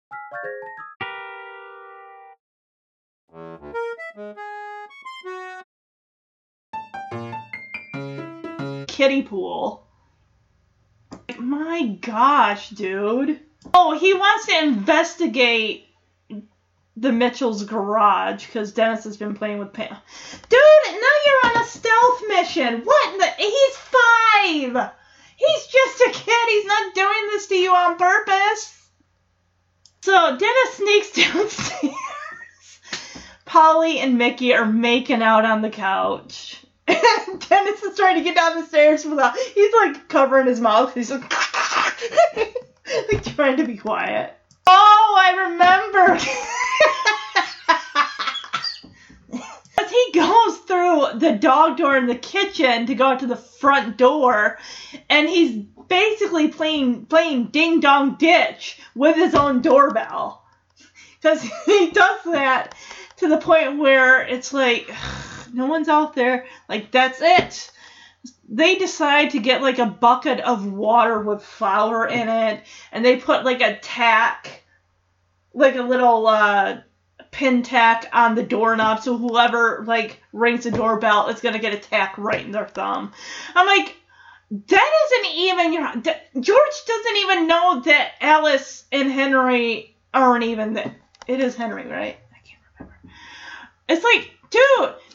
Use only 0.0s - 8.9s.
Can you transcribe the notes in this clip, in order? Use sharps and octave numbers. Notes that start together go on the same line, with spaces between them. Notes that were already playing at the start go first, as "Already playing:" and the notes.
G#5 E6 F6 B6
D5 F5 C#6 F6 G6 A6
G#4 C5 G#6 A#6
A5 A#6
D#6 E6 G#6
G4 A#4 B4
E2
D2
A#4
E5
G#3
G#4
C#6
C6
F#4
A5
G5
A#2
A5
C7
D7
C#3
E4
E4
C#3